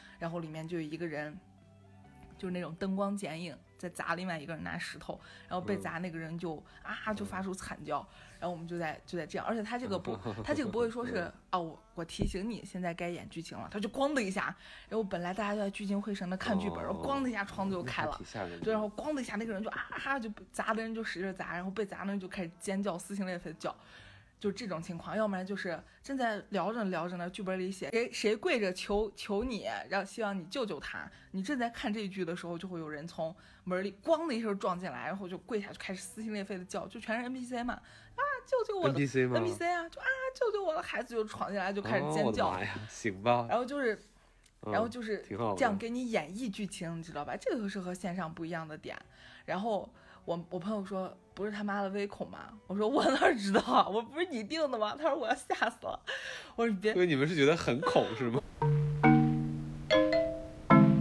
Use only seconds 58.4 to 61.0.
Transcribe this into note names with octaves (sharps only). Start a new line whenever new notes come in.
D3
D3 A#3 D#4
D#4 C5 D#5
E5
D3 E3 G3 G#3 C4 E4